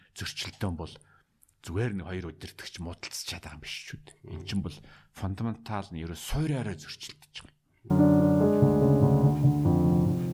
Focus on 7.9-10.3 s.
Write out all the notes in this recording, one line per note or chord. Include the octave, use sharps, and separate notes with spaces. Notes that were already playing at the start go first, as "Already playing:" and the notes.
Already playing: F#2 D3
D4
D4
G#3
D2
C#3
D2
D3
D3
F2
F1
F2